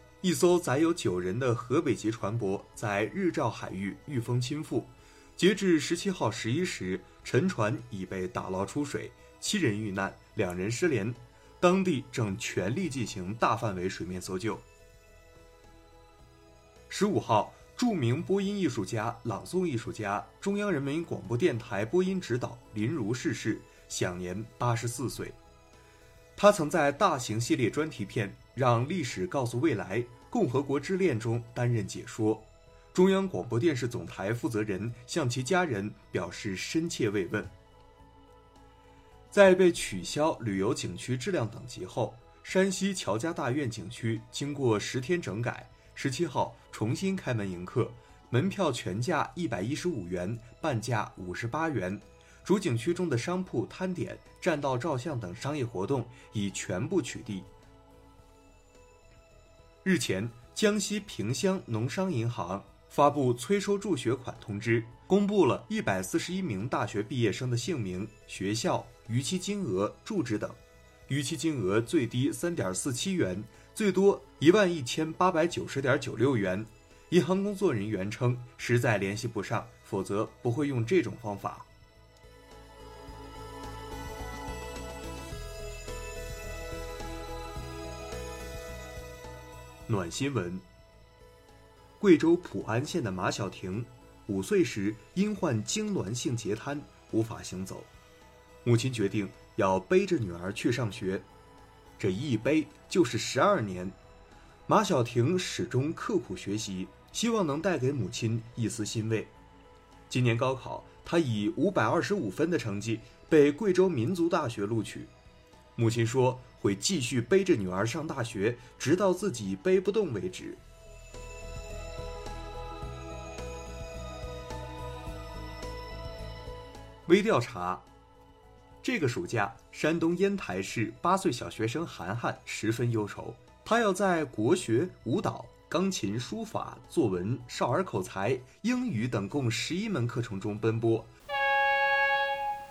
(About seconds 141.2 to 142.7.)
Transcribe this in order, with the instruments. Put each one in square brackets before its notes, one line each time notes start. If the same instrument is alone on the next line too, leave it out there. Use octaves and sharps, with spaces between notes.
[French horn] C#5 [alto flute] G#5